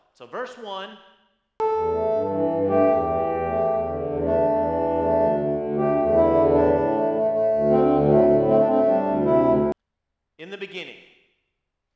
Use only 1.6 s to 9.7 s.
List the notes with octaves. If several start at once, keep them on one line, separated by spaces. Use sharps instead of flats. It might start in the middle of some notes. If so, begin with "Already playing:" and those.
Already playing: A4
E2
A3
G2
E3
G2
A3 G4
E2
E3
E2
A3
E2
D3
E2
A3 D4
E2
E3
E2
A3
D2
D3
D2
A3 G4
E2
D3 E4
E2
A2 D4
A2
A3
A3
A3
D2
D3 C4
D2
A2 A3
A2
A3 C4
D4
A3 C4
G3 D4
D2
C3 E4
D2